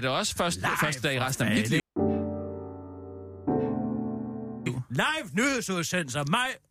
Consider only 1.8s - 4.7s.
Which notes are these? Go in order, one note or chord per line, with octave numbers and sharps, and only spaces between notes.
F#2 D3 A3 D4 G4
E1 D2 D3 A3 C4